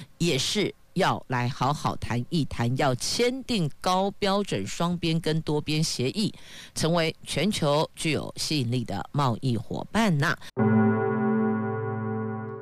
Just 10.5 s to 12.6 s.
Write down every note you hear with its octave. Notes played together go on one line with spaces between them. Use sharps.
A2 C3